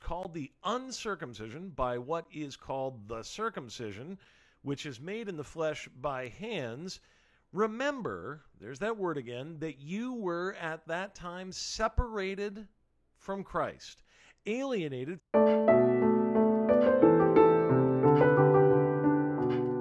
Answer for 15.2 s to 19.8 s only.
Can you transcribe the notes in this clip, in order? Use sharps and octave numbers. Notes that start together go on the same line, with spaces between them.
A3 D5
B2 E5
A3
A3
B3 D5
C5
E3 A4
G4
E3 A4
C3
D3 A4
B4
D3 G4
G4
D3
D4
B2